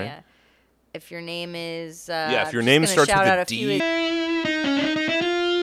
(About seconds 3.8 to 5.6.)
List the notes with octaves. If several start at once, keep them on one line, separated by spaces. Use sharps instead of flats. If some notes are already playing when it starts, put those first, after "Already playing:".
Already playing: E4
D#4
C#4
D4
D#4
D#4
E4
F4